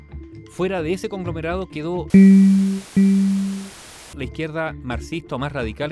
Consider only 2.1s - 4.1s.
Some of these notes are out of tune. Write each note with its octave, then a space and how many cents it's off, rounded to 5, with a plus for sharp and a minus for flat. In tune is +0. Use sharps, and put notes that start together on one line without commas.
G3 -20
G3 -10